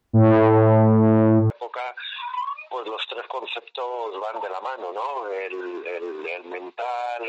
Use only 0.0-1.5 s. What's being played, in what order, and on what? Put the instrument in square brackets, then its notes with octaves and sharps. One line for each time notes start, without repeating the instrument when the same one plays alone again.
[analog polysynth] A2